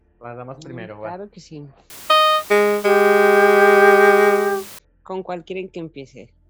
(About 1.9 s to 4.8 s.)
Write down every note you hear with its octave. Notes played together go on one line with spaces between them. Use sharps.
D#5
G#3
G#3 G4